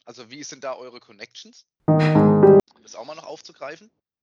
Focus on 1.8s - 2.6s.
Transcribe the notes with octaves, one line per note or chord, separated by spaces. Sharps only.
D#3
G#2
G3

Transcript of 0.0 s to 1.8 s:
Also wie sind da eure Connections?